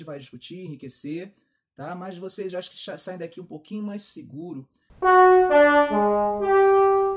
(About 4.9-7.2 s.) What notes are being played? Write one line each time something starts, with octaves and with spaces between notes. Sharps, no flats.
F#4
D4
G#3
G4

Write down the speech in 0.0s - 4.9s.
gente vai discutir, enriquecer, tá? mas vocês acho que saem daqui um pouquinho mais seguro